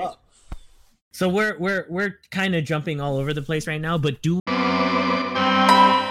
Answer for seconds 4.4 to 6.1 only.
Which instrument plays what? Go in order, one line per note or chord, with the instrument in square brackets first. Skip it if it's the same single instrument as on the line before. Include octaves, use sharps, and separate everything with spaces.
[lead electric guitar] F#2 [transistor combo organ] B3 C4 D6
[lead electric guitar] G2 [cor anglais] C4 [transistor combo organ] G5
[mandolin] B5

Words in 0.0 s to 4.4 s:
up. So we're we're we're kind of jumping all over the place right now, but do